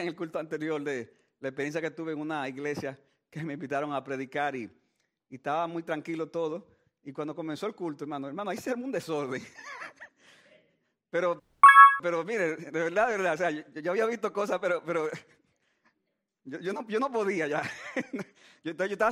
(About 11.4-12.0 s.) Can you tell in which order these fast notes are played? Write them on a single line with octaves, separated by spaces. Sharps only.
C#6 E6 G#6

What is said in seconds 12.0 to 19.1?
pero mire, de verdad, de verdad, o sea, yo, había visto cosas, pero, pero yo, no, yo no podía ya. yo, estaba